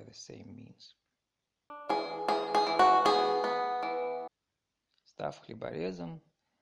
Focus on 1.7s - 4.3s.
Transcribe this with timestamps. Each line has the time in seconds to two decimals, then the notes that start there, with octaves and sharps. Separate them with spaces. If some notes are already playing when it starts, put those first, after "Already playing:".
Already playing: D4
1.89 E3 G#4
2.28 E3 G#4
2.55 G#4
2.67 E3
2.79 F#4
3.05 B3 G#4
3.44 B3
3.83 E3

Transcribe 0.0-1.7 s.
the same means.